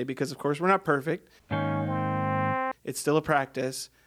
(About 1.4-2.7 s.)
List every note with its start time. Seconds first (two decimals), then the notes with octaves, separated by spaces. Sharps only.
1.51 G#2 D#3 A#3 C#4 D#4
1.87 C4